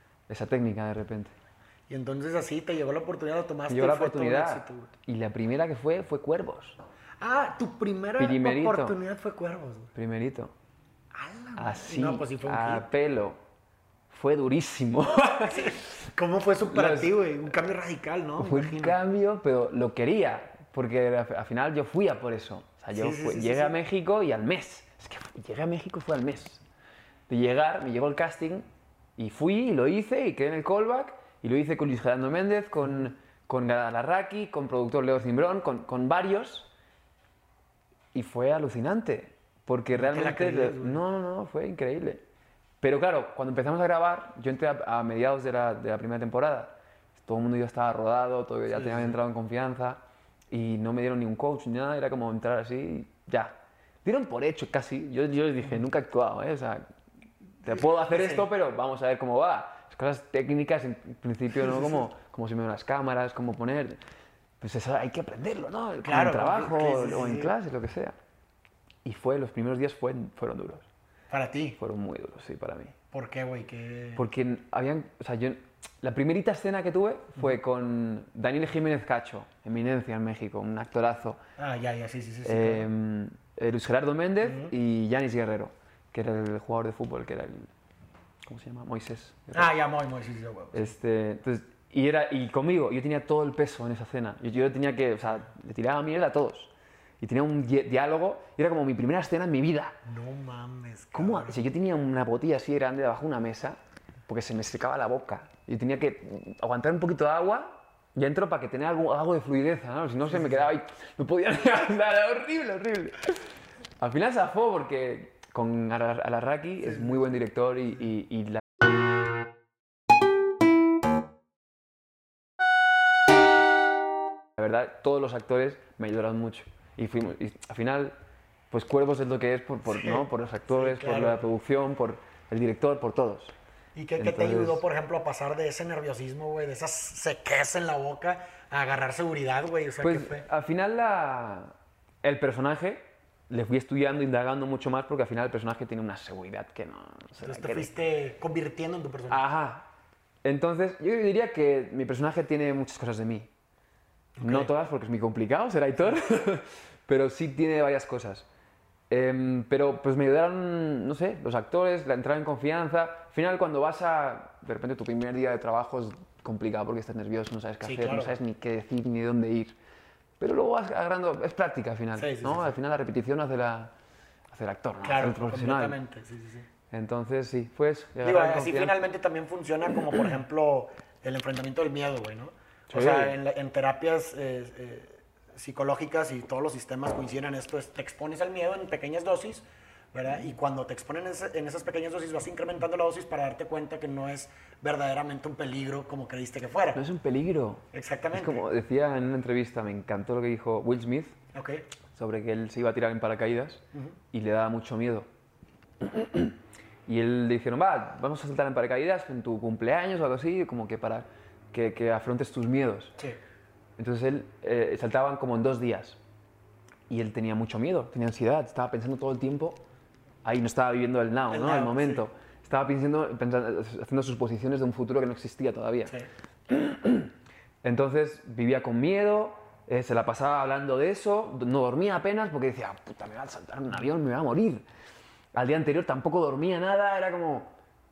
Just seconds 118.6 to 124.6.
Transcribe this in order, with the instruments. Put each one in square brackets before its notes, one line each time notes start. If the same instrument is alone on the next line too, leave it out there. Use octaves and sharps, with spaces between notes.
[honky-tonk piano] A#2 [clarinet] F#4 [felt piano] F#6
[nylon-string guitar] G#5
G4
E4
D#2
[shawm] F#5
[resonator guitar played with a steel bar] D#4 G4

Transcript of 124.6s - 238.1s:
verdad todos los actores me ayudaron mucho. Y, fuimos, y al final, pues Cuervos es lo que es por, por, Sí, ¿no? por los actores, sí, por la producción, por el director, por todos. ¿Y qué, qué te Entonces- ayudó, por ejemplo, a pasar de ese nerviosismo, güey, de esa sequez en la boca, a agarrar seguridad, güey? O sea, Pues ¿qué fue? al final la- el personaje le fui estudiando, indagando mucho más porque al final el personaje tiene una seguridad que no, Entonces te fuiste convirtiendo en tu personaje. Ajá. Entonces yo diría que mi personaje tiene muchas cosas de mí. No todas porque es muy complicado ser actor, pero sí tiene varias cosas. Em, pero pues me ayudaron, no sé, los actores, la entrada en confianza. Al final cuando vas a, de repente tu primer día de trabajo es complicado porque estás nervioso, no sabes qué Sí, hacer, claro. no sabes ni qué decir ni dónde ir. Pero luego vas agarrando, es práctica al final, Sí, sí, ¿no? Al final la repetición hace, la, hace el actor, ¿no? hace claro, el profesional. completamente. Sí, sí, sí. Entonces sí, fue eso. y Digo, así finalmente también funciona como, por ejemplo, el enfrentamiento del miedo, güey, ¿no? O Sí. sea, en, la- en terapias eh, eh, psicológicas y todos los sistemas coinciden en esto, es te expones al miedo en pequeñas dosis, ¿verdad? Y cuando te exponen en, esas pequeñas dosis vas incrementando la dosis para darte cuenta que no es verdaderamente un peligro como creíste que fuera. No es un peligro. Exactamente. Es como decía en una entrevista, me encantó lo que dijo Will Smith Ok. sobre que él se iba a tirar en paracaídas y le daba mucho miedo. Y él le dijeron, va, vamos a saltar en paracaídas en tu cumpleaños o algo así, como que para que, que afrontes tus miedos. Sí. Entonces él eh, saltaban como en dos días y él tenía mucho miedo, tenía ansiedad, estaba pensando todo el tiempo, ahí no estaba viviendo el now, El ¿no? now, el momento. Estaba pensando, pensando- haciendo suposiciones de un futuro que no existía todavía. Sí. Entonces vivía con miedo, eh, se la pasaba hablando de eso, no dormía apenas porque decía, puta, me va a saltar un avión, me va a morir. Al día anterior tampoco dormía nada, era como,